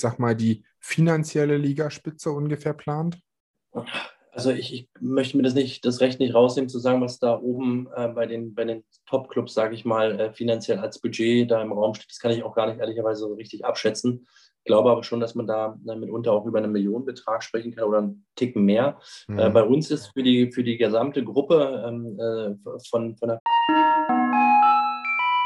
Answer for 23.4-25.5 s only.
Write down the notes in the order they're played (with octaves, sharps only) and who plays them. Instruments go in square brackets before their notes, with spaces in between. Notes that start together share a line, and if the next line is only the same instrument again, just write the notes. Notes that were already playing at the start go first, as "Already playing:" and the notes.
[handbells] A#5
D#4
B3
G#5
E6
D7
B5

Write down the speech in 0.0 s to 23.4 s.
sag mal, die finanzielle Ligaspitze ungefähr plant? Also ich, ich, möchte mir das nicht, das Recht nicht rausnehmen, zu sagen, was da oben äh, bei den, bei den Top-Clubs, sage ich mal, äh, finanziell als Budget da im Raum steht. Das kann ich auch gar nicht ehrlicherweise so richtig abschätzen. Ich glaube aber schon, dass man da äh, mitunter auch über einen Millionenbetrag sprechen kann oder einen Ticken mehr. Mhm. Äh, bei uns ist für die, für die gesamte Gruppe ähm, äh, von, von der